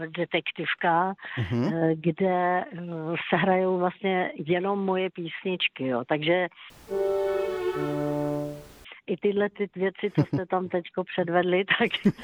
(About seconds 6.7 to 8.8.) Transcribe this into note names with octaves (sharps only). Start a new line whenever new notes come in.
G3 F#4 A4
D3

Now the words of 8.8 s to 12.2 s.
i tyhle ty věci, co jste tam teďko předvedli, tak,